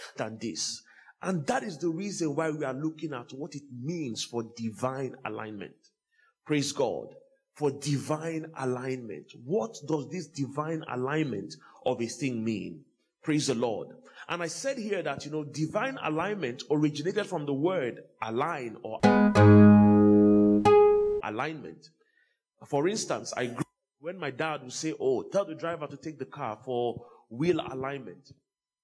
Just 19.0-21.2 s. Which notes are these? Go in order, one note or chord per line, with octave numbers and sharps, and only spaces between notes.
G#3 B3
G#2 G#3
G#4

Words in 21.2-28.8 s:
alignment. For instance, I grew when my dad would say, Oh, tell the driver to take the car for wheel alignment.